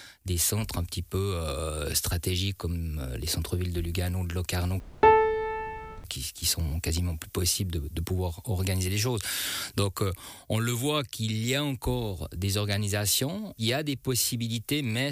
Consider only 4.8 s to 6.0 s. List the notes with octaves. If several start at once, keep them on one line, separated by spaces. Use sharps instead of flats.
A4